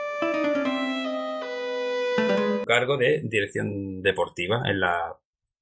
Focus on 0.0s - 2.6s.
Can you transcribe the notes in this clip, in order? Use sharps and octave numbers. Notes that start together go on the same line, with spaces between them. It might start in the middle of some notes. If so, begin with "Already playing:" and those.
Already playing: D5
E4
D#4
D4
C#4
C4 E5
D#5
B4
A3
G3
G#3